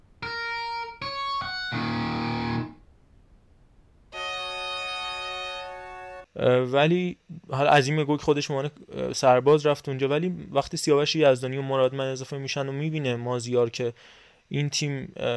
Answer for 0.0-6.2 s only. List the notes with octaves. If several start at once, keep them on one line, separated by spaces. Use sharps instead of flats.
A#4
C#5
F#5
A#2 D#3
F#4 C#5 D#5 A5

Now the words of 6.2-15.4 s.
ولی حالا عظیم گوک خودش عنوان سرباز رفت اونجا ولی وقتی سیاوش یزدانی و مرادمن اضافه میشن و می‌بینه مازیار که این تیم